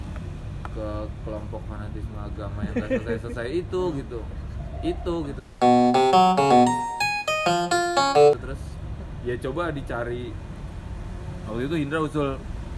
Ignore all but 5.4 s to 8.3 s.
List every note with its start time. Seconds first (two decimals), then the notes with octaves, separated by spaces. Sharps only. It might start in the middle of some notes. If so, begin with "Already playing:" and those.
5.62 B2
5.94 C3
6.13 F#3
6.38 C#3
6.51 B2
6.67 A#5
7.01 G#5
7.28 D#5
7.46 F3
7.71 F4
7.97 C#4
8.15 D3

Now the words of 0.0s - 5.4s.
ke kelompok fanatisme agama yang gak selesai selesai itu gitu. Itu gitu.